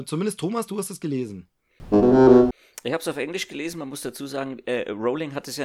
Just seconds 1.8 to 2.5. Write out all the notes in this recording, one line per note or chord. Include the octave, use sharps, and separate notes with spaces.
G#2
B2
C3
B2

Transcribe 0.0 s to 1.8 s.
äh, zumindest Thomas, du hast es gelesen.